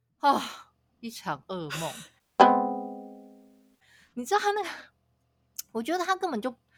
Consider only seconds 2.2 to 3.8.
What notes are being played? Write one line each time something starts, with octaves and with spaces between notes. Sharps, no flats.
G#3 B3 C4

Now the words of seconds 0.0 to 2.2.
啊、哦，一场噩梦。